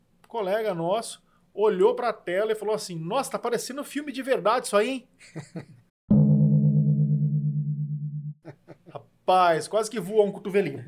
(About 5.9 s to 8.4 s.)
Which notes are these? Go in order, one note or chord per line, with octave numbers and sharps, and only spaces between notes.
D3 D#3 G#3